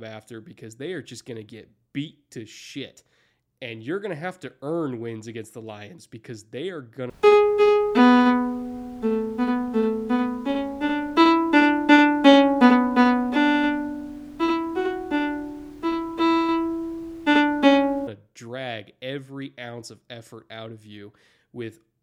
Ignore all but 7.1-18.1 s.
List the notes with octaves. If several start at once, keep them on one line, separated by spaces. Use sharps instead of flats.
G#4
G#4
B3
A3
B3
A3
B3
C#4
D4
E4
D4
D4
C#4
B3
B3
D4
E4
F#4
D4
E4
E4
D4
C#4